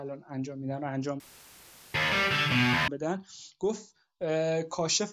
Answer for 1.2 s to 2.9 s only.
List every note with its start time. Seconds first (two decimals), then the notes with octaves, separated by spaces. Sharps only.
1.95 D#2
2.12 G3
2.31 D3
2.51 B2
2.73 D#2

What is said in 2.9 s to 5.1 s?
بدن. گفت کاشف